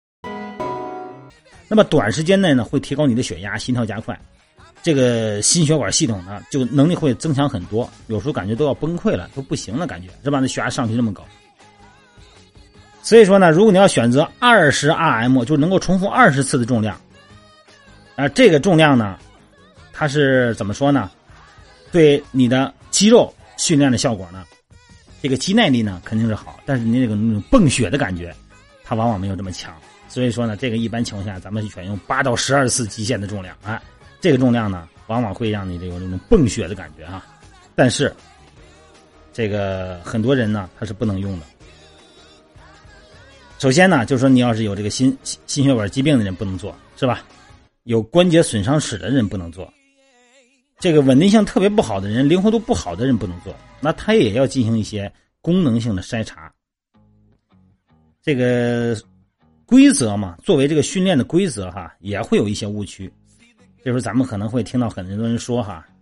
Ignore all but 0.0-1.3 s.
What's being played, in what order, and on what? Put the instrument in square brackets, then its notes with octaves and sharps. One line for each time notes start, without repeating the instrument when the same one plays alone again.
[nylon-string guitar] G#3 A#3 B3 [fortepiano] B5
[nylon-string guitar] C3 F#4 [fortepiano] C#4 D#4 [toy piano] A4 F#5 B5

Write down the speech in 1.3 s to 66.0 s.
那么短时间内呢，会提高你的血压、心跳加快。这个心血管系统呢，就能力会增强很多，有时候感觉都要崩溃了，都不行了，感觉是吧？那血压上去这么高，所以说呢，如果你要选择二十 RM，就能够重复二十次的重量，啊，这个重量呢，它是怎么说呢？对你的肌肉训练的效果呢，这个肌耐力呢肯定是好，但是你那个那种泵血的感觉，它往往没有这么强。所以说呢，这个一般情况下，咱们选用八到十二次极限的重量啊。这个重量呢，往往会让你这有那种泵血的感觉哈，但是这个很多人呢，他是不能用的。首先呢，就是说你要是有这个心心血管疾病的人不能做，是吧？有关节损伤史的人不能做，这个稳定性特别不好的人、灵活度不好的人不能做，那他也要进行一些功能性的筛查。这个规则嘛，作为这个训练的规则哈，也会有一些误区。这时候咱们可能会听到很多人说哈，